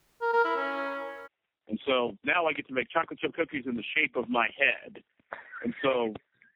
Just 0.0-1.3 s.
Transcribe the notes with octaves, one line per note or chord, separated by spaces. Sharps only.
A#4
A#4
E4
C#4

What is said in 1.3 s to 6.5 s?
And so now I get to make chocolate chip cookies in the shape of my head. And so